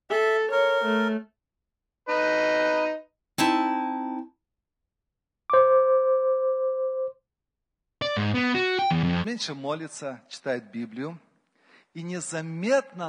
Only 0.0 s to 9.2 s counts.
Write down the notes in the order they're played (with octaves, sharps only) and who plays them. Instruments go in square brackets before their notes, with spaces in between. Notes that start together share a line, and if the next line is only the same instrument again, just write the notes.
[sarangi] A4 [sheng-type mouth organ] E5
[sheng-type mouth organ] A#4 [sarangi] C#5
[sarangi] A3
[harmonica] D#4 B4 D#5
[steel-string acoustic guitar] C4 D#4 E4 A5
[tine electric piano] C5 D6
[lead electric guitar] D5
G#2
B3
F#4
G5
E2
F2